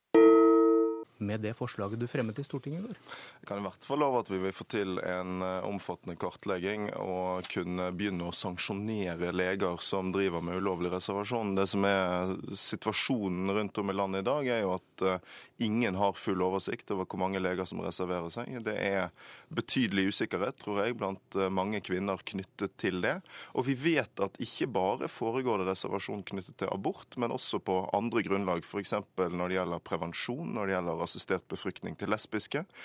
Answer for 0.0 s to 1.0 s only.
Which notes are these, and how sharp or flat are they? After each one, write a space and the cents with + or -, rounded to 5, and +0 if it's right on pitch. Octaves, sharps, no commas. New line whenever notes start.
E4 +0 A4 +40